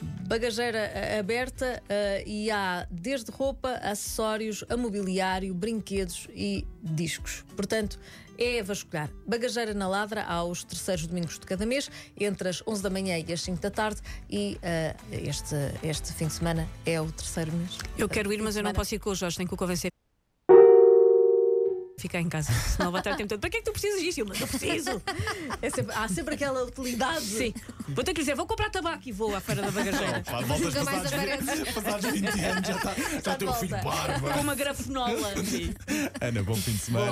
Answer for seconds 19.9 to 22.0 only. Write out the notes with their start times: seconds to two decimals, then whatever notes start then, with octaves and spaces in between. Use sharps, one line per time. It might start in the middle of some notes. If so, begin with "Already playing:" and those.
20.49 F#4 G4 A#4